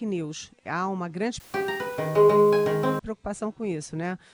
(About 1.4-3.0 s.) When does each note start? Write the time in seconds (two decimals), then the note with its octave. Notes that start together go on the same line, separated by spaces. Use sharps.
1.54 G4
1.68 A#5
1.80 B4
1.98 D#3
2.15 G#3
2.29 G#3
2.52 G#5
2.66 D#3
2.83 C4